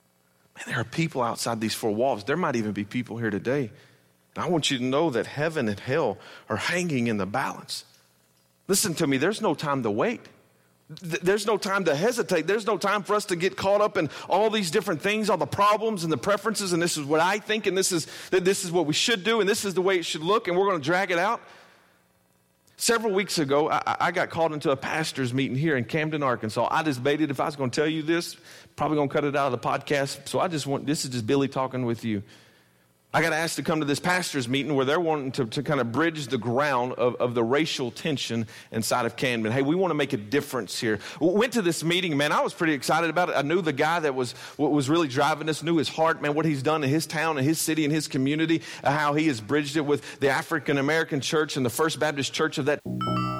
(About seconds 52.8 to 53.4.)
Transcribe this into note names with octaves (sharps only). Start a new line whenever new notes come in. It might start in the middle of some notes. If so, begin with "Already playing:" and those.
B1
E6
B1
D6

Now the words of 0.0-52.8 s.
Man, there are people outside these four walls. There might even be people here today I want you to know that heaven and hell are hanging in the balance. Listen to me, there's no time to wait. There's no time to hesitate. There's no time for us to get caught up in all these different things, all the problems and the preferences, and this is what I think, and this is, this is what we should do, and this is the way it should look, and we're going to drag it out. Several weeks ago, I, I, got called into a pastor's meeting here in Camden, Arkansas. I just debated if I was going to tell you this, probably going to cut it out of the podcast. So I just want, this is just Billy talking with you. I got asked to come to this pastor's meeting where they're wanting to, to kind of bridge the ground of, of the racial tension inside of Camden. Hey, we want to make a difference here. Went to this meeting, man. I was pretty excited about it. I knew the guy that was, what was really driving this, knew his heart, man, what he's done in his town and his city and his community, uh, how he has bridged it with the African American church and the First Baptist church of that